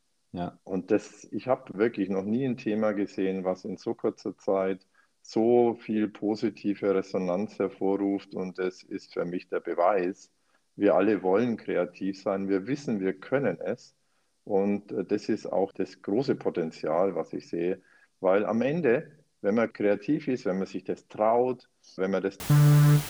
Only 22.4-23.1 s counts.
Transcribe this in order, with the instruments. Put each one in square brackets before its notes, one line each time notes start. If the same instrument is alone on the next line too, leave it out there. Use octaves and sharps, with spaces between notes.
[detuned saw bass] D3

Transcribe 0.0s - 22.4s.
Ja. Und das, ich habe wirklich noch nie ein Thema gesehen, was in so kurzer Zeit so viel positive Resonanz hervorruft und es ist für mich der Beweis, wir alle wollen kreativ sein, wir wissen, wir können es und äh, das ist auch das große Potenzial, was ich sehe, weil am Ende, wenn man kreativ ist, wenn man sich das traut, wenn man das